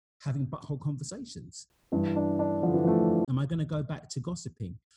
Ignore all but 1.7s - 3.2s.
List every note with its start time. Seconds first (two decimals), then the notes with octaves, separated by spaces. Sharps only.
1.92 G2 E3
2.16 D4
2.39 D4
2.63 D3 F3
2.74 E3
2.84 F3 A3